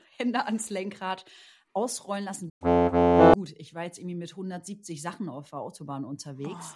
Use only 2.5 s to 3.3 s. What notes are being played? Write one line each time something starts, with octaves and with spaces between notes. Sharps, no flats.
F2
F2
E3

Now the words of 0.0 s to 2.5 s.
Hände ans Lenkrad ausrollen lassen.